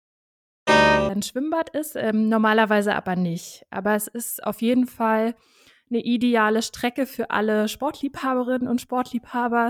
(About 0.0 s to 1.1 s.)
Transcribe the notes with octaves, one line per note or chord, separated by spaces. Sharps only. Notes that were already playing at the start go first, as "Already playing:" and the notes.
D2 G3 D#4 G4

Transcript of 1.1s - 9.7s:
ein Schwimmbad ist, ähm, normalerweise aber nicht. Aber es ist auf jeden Fall eine ideale Strecke für alle Sportliebhaberinnen und Sportliebhaber.